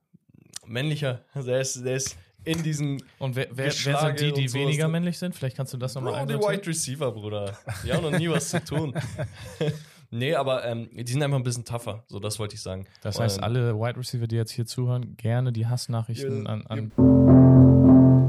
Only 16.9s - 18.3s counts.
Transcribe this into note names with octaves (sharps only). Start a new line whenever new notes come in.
F1
F2 C3
F1
F2 C3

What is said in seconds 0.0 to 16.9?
männlicher. Also er ist, der ist in diesen. Und wer, wer, wer sind die, die weniger männlich sind? Vielleicht kannst du das nochmal einsetzen. Die Wide Receiver, Bruder. Die haben noch nie was zu tun. Nee, aber ähm, die sind einfach ein bisschen tougher, so das wollte ich sagen. Das heißt, ähm, alle Wide Receiver, die jetzt hier zuhören, gerne die Hassnachrichten an, an